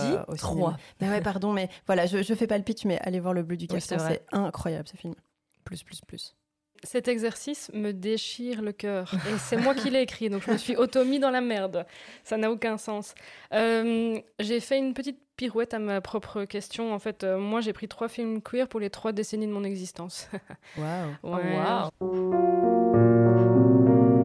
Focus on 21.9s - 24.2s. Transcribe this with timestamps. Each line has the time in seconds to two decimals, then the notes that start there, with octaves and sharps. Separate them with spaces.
22.01 F#3
22.32 F4
22.63 A#3
22.93 A#2
23.25 F#3
23.55 C3
23.86 A#3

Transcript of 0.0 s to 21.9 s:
euh, au trois. Mais ouais, pardon, mais voilà, je, je fais pas le pitch, mais allez voir Le Bleu du Oui, Cafetan, c'est vrai. c'est incroyable ce film. Plus, plus, plus. Cet exercice me déchire le cœur. Et c'est moi qui l'ai écrit, donc je me suis auto-mis dans la merde. Ça n'a aucun sens. Euh, j'ai fait une petite pirouette à ma propre question. En fait, euh, moi, j'ai pris trois films queer pour les trois décennies de mon existence. Waouh. Ouais, waouh.